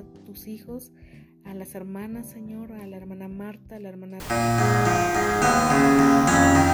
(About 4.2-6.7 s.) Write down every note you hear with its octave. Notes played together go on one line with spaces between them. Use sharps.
A#2
G#2
F3
G#2
D#2 B3
C#3
D#2
F2 C#4
D#3